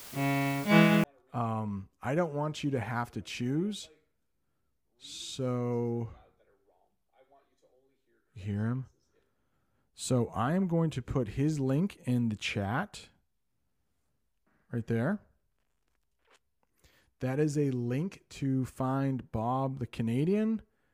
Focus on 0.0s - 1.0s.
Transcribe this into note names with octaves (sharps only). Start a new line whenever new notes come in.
C#3
E3 G#3